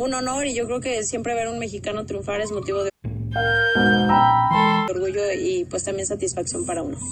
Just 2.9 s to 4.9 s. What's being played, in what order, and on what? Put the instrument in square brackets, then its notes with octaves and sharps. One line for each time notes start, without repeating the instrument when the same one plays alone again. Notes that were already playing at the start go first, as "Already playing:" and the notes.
[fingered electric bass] C2 A2
[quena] A#4 [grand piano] F5 [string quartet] G6
[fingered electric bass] E1 [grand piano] G#2 B2
[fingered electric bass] B1 A#2 C#4 [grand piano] G5 A#5 E6 [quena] B5
[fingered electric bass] E3 G#3 [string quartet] A4 C6